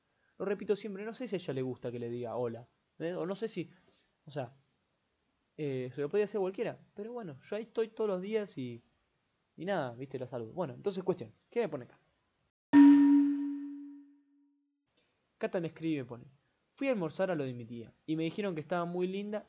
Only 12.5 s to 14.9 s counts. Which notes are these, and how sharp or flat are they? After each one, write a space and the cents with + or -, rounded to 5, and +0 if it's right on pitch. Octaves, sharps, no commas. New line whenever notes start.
C#4 +45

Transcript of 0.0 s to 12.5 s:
Lo repito siempre. No sé si a ella le gusta que le diga hola. ¿eh? O no sé si, o sea, eh, se lo podía hacer cualquiera. Pero bueno, yo ahí estoy todos los días y, y nada, ¿viste? La salud. Bueno, entonces cuestión, ¿qué me pone acá?